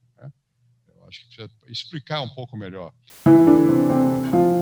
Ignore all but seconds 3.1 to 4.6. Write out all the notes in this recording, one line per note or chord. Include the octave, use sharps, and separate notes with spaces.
E3 E4
D3 D4
C3 C4
C3 C4
F3 F4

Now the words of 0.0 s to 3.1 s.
Né? Eu acho que precisa explicar um pouco melhor.